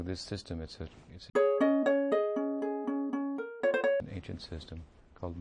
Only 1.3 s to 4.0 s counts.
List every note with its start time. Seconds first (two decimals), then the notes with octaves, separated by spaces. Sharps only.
1.35 G#4 C#5
1.60 C#4 D#5
1.86 C#4 C#5
2.12 G#4 D#5
2.36 C#4
2.62 G#4
2.87 C#4
3.13 C#4
3.38 A#4
3.63 F4 C#5
3.74 C5
3.84 C#5